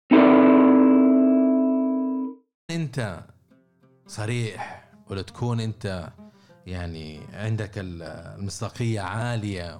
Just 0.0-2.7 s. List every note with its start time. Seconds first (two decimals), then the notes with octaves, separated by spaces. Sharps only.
0.11 C4 D#4 E4 A4 A#4 D5